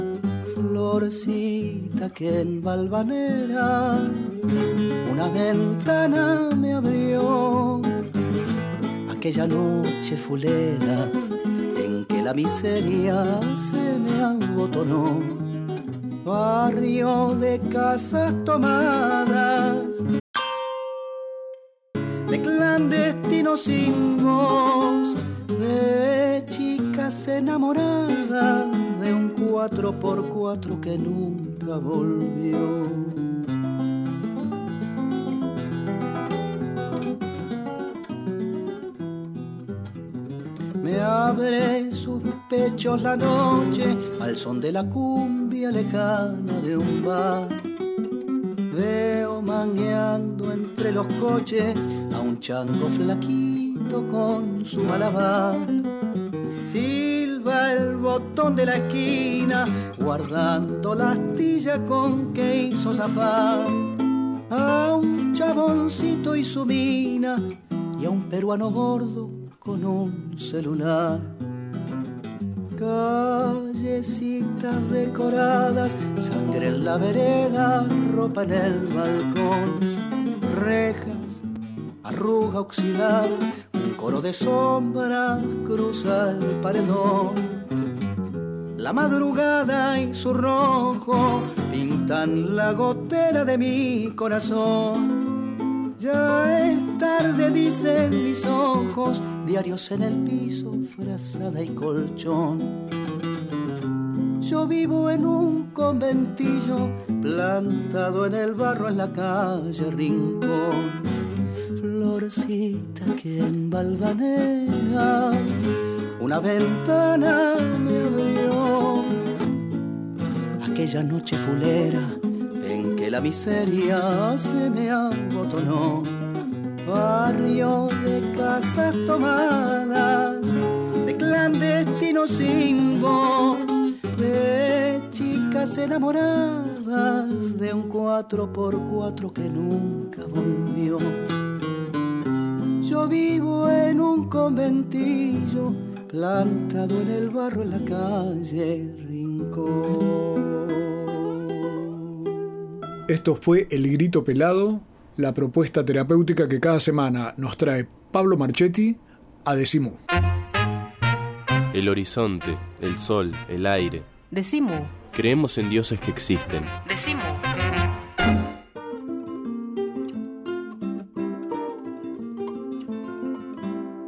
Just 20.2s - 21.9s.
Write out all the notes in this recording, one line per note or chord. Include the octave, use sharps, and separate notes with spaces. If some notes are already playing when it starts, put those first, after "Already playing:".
C5 A#5 C6 D6 G6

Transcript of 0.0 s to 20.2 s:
Florecita que en Valvanera una ventana me abrió. Aquella noche fulera en que la miseria se me abotonó. Barrio de casas tomadas,